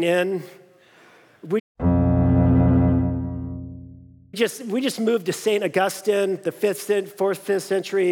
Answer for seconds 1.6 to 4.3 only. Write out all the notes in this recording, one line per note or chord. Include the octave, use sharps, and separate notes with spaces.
B1 F2